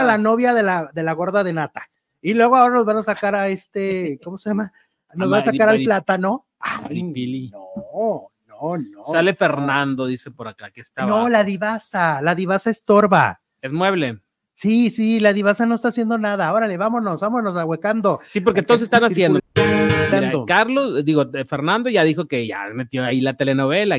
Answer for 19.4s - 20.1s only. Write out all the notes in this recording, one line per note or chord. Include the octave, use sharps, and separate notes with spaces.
D#3 G#3
D#3 G#3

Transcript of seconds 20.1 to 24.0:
mira. Carlos, digo, Fernando ya dijo que ya metió ahí la telenovela.